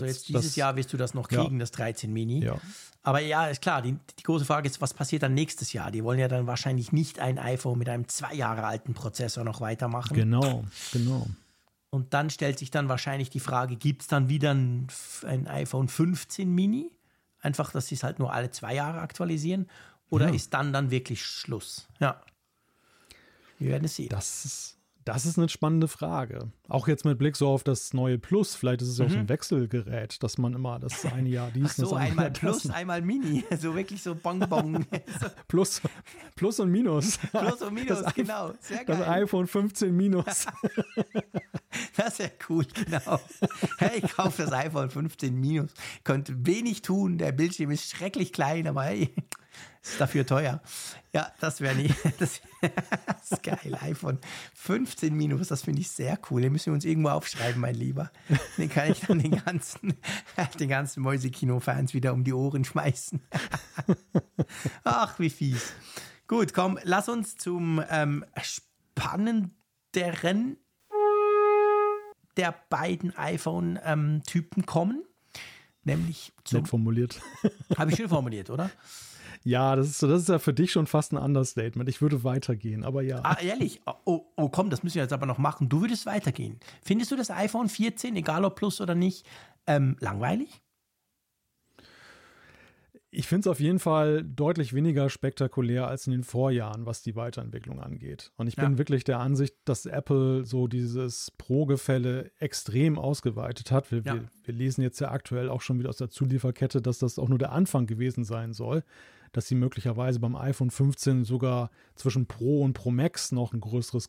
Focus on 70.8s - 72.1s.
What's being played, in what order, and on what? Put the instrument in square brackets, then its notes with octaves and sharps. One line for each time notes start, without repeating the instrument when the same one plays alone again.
[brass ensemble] G#4